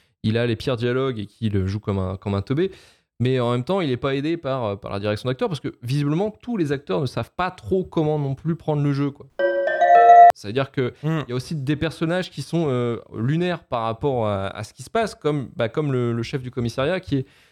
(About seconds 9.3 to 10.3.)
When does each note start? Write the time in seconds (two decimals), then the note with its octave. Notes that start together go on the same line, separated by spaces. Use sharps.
9.39 F4 C#5
9.67 C#5 D#5
9.81 F5
9.95 A#4 D#5
10.09 F5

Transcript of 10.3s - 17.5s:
c'est à dire que Mm. il y a aussi des personnages qui sont euh, lunaires par rapport à, à ce qui se passe comme bah, comme le, le chef du commissariat qui est